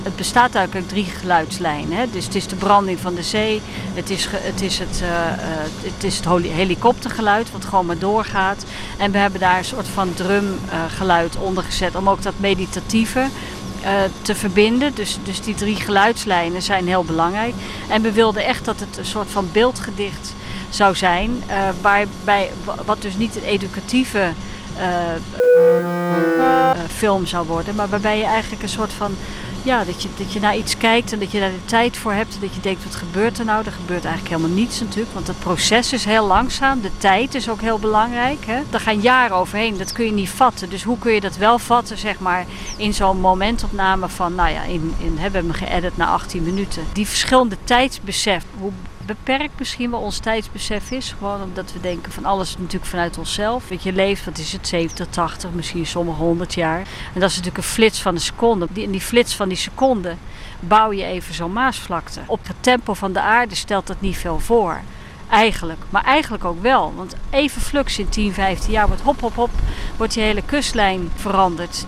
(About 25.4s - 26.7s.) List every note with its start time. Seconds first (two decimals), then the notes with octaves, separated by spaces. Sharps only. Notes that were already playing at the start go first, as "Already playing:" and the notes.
Already playing: B4
25.55 F3
25.82 F3
26.10 E3
26.38 C4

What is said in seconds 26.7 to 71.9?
film zou worden, maar waarbij je eigenlijk een soort van. Ja, dat je, dat je naar iets kijkt en dat je daar de tijd voor hebt. En dat je denkt, wat gebeurt er nou? Er gebeurt eigenlijk helemaal niets natuurlijk. Want het proces is heel langzaam. De tijd is ook heel belangrijk. Hè? Daar gaan jaren overheen. Dat kun je niet vatten. Dus hoe kun je dat wel vatten, zeg maar, in zo'n momentopname van, nou ja, in, in, hè, we hebben hem geëdit naar 18 minuten. Die verschillende tijdsbesef, hoe beperkt misschien wel ons tijdsbesef is. Gewoon omdat we denken van alles natuurlijk vanuit onszelf. Weet je, leeft, wat is het, 70, 80, misschien sommige 100 jaar. En dat is natuurlijk een flits van een seconde. Die, in die flits van die seconde bouw je even zo'n maasvlakte. Op het tempo van de aarde stelt dat niet veel voor. Eigenlijk. Maar eigenlijk ook wel. Want even flux in 10, 15 jaar wordt hop, hop, hop. Wordt die hele kustlijn veranderd.